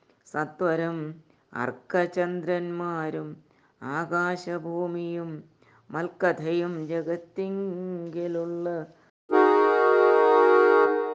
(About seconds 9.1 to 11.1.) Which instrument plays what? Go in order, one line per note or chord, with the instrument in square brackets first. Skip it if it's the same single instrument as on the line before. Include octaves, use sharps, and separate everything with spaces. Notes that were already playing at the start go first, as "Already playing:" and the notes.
[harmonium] D#4 F#4 G#4 A#4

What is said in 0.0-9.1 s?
സത്വരം അർക്കചന്ദ്രന്മാരും ആകാശഭൂമിയും മൽക്കഥയും ജഗത്തിങ്കിലുള്ള